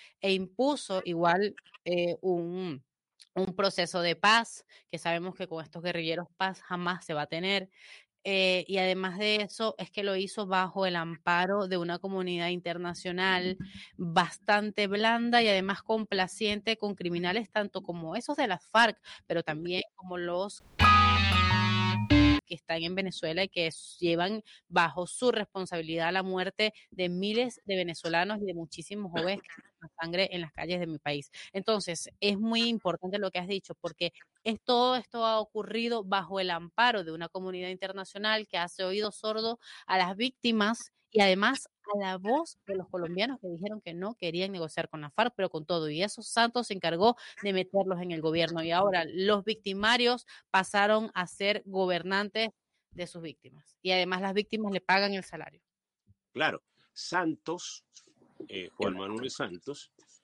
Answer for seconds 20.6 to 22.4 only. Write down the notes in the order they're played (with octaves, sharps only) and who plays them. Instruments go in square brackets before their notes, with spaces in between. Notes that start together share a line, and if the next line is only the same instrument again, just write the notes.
[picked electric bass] F2 G#3 A#3 [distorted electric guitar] G4 B4 [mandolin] G#5 C6 D#6
[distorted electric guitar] G3
[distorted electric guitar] F#3 [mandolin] D#6
[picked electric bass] A2 G#3 [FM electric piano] A#5
[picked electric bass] C#2 A2 [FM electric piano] D4 [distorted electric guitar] G#4 C5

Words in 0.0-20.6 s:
e impuso igual un un proceso de paz, que sabemos que con estos guerrilleros paz jamás se va a tener, eh, y además de eso, es que lo hizo bajo el amparo de una comunidad internacional bastante blanda y además complaciente con criminales tanto como esos de las FARC, pero también como los